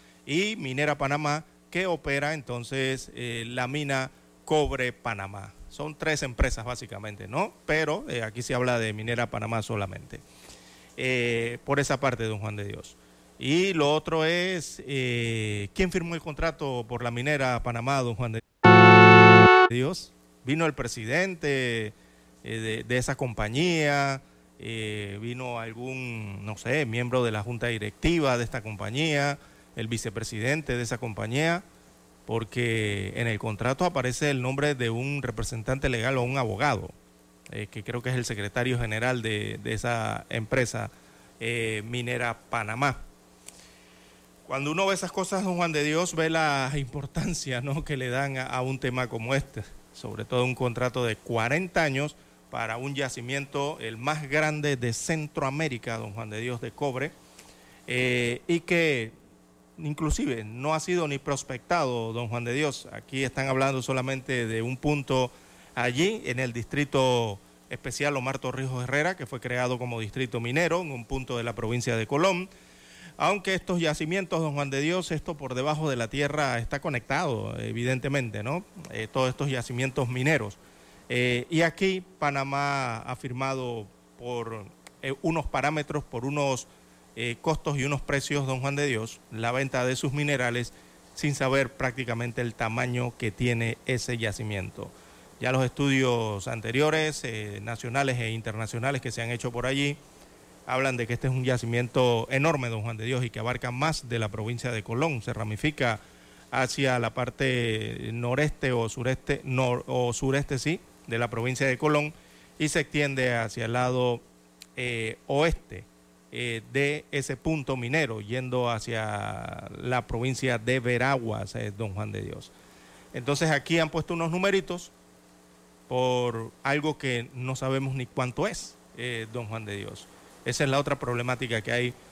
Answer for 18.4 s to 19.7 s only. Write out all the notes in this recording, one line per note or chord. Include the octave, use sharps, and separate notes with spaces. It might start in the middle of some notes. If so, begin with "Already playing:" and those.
A2 F3 F#4 A4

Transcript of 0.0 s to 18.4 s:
y Minera Panamá, que opera entonces eh, la mina Cobre Panamá. Son tres empresas básicamente, ¿no? Pero eh, aquí se habla de Minera Panamá solamente. Por esa parte, don Juan de Dios. Y lo otro es, ¿quién firmó el contrato por la minera Panamá, don Juan de